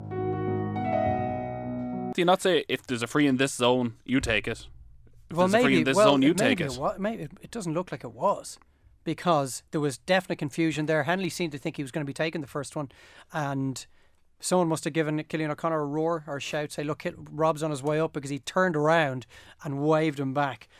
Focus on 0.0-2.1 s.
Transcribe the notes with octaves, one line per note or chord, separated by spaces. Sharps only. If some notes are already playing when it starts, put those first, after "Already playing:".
Already playing: G#1
F#4
D#3
F#4
G#2
B2 F#5
E5
D#5 F#5
B1
B2
B2
F#3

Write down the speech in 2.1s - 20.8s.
Do you not say if there's a free in this zone, you take it? If Well, there's a free maybe in this well, zone, you maybe take it. wa- maybe it, it doesn't look like it was because there was definite confusion there. Hennelly seemed to think he was going to be taking the first one, and someone must have given Cillian O'Connor a roar or a shout, say, "Look, Rob's on his way up," because he turned around and waved him back.